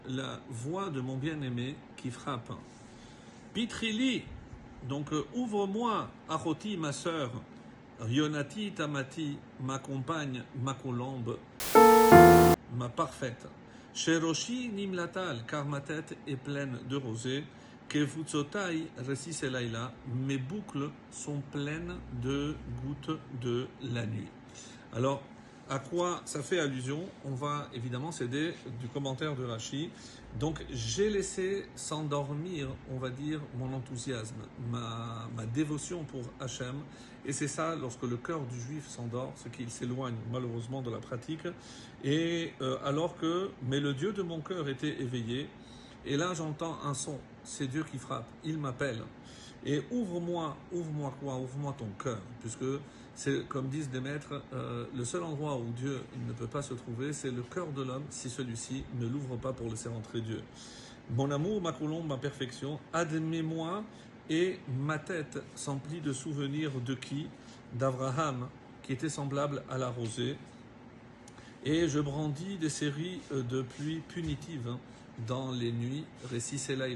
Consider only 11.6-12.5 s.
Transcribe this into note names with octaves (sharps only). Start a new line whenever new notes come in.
A#3 A4
E2 F4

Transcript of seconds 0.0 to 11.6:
la voix de mon bien-aimé qui frappe. Pitrili, donc euh, ouvre-moi, Achoti, ma sœur, Rionati, Tamati, ma compagne, ma colombe,